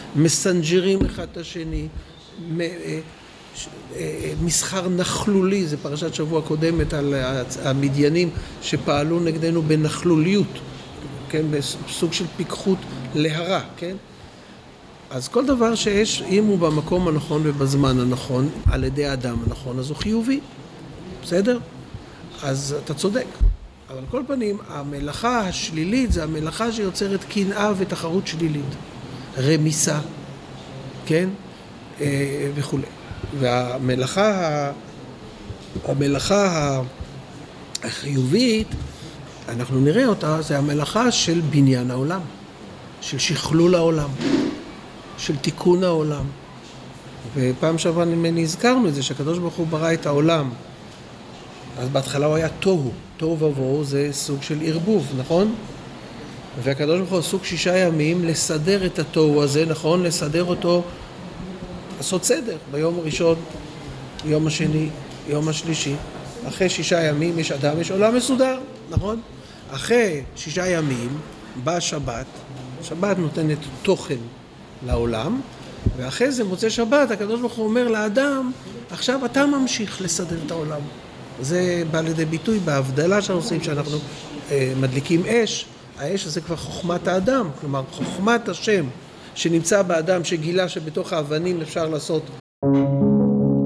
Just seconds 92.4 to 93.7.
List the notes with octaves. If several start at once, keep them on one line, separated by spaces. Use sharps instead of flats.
C#3
C#3
G#3
B3
C#3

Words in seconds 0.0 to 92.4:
מסנג'רים אחד את השני, אה, אה, מסחר נכלולי, זה פרשת שבוע קודמת על המדיינים שפעלו נגדנו בנכלוליות, כן, בסוג של פיקחות להרע, כן? אז כל דבר שיש, אם הוא במקום הנכון ובזמן הנכון, על ידי האדם הנכון, אז הוא חיובי, בסדר? אז אתה צודק. אבל על כל פנים, המלאכה השלילית זה המלאכה שיוצרת קנאה ותחרות שלילית, רמיסה, כן? אה, וכולי. והמלאכה, המלאכה החיובית, אנחנו נראה אותה, זה המלאכה של בניין העולם, של שכלול העולם, של תיקון העולם. ופעם שעברה נזכרנו את זה שהקדוש ברוך הוא ברא את העולם. אז בהתחלה הוא היה תוהו, תוהו ובוהו זה סוג של ערבוב, נכון? והקדוש ברוך הוא עסוק שישה ימים לסדר את התוהו הזה, נכון? לסדר אותו לעשות סדר ביום הראשון, יום השני, יום השלישי. אחרי שישה ימים יש אדם, יש עולם מסודר, נכון? אחרי שישה ימים בא שבת, שבת נותנת תוכן לעולם, ואחרי זה מוצא שבת, הקדוש ברוך הוא אומר לאדם, עכשיו אתה ממשיך לסדר את העולם. זה בא לידי ביטוי בהבדלה שאנחנו עושים, שאנחנו אה, מדליקים אש, האש הזה כבר חוכמת האדם, כלומר חוכמת השם שנמצא באדם שגילה שבתוך האבנים אפשר לעשות